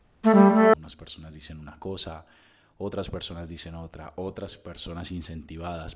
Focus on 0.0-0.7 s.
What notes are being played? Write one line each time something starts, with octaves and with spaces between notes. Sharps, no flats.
A3
G3
A3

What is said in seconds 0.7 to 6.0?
Unas personas dicen una cosa, otras personas dicen otra, otras personas incentivadas